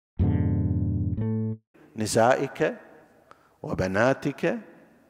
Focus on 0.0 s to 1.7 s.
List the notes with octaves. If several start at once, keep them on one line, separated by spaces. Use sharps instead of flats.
F2 G#2 B2 D3
A2 A3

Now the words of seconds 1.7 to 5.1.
نسائك وبناتك